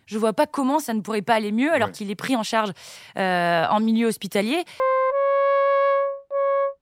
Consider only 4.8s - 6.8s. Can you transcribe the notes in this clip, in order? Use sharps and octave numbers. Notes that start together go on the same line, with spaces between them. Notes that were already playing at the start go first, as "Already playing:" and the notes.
Already playing: C5
C#5
C#5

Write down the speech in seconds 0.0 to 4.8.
Je vois pas comment ça ne pourrait pas aller mieux alors Ouais. qu'il est pris en charge euh, en milieu hospitalier.